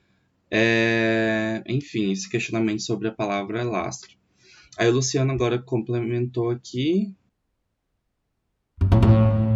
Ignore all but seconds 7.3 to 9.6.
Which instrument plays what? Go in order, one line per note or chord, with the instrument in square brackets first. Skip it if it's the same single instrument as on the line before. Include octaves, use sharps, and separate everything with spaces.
[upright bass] G2
A2
A2